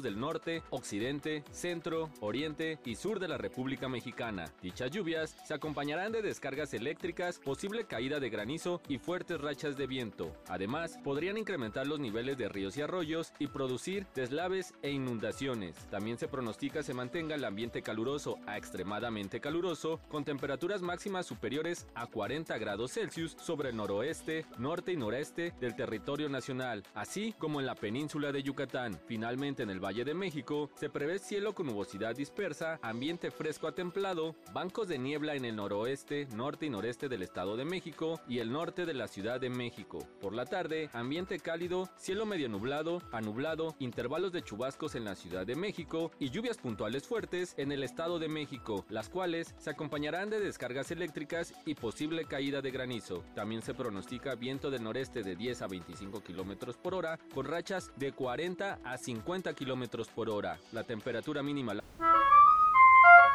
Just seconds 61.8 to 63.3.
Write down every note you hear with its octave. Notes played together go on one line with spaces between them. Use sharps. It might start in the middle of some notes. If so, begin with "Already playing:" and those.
E4
C#5
D6
D#6
C6
F5
C#5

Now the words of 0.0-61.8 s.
del norte, occidente, centro, oriente y sur de la República Mexicana. Dichas lluvias se acompañarán de descargas eléctricas, posible caída de granizo y fuertes rachas de viento. Además, podrían incrementar los niveles de ríos y arroyos y producir deslaves e inundaciones. También se pronostica se mantenga el ambiente caluroso a extremadamente caluroso, con temperaturas máximas superiores a 40 grados Celsius sobre el noroeste, norte y noreste del territorio nacional, así como en la península de Yucatán. Finalmente, en el Valle de México, se prevé cielo con nubosidad dispersa, ambiente fresco a templado, bancos de niebla en el noroeste, norte y noreste del Estado de México y el norte de la Ciudad de México. Por la tarde, ambiente cálido, cielo medio nublado, a nublado, intervalos de chubascos en la Ciudad de México y lluvias puntuales fuertes en el Estado de México, las cuales se acompañarán de descargas eléctricas y posible caída de granizo. También se pronostica viento del noreste de 10 a 25 kilómetros por hora, con rachas de 40 a 50 kilómetros por hora. La temperatura mínima al